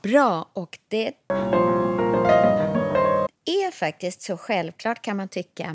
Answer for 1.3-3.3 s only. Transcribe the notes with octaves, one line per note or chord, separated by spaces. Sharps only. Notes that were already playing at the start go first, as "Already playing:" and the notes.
Already playing: C2 C#5
A#2
F3 C5
C2
C2
A#2 A#4
F3 C5
F5
C2 D#5
G2 D#5
D#3
G2 C#5
D#3 C5
C#5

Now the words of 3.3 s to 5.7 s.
är faktiskt så självklart kan man tycka.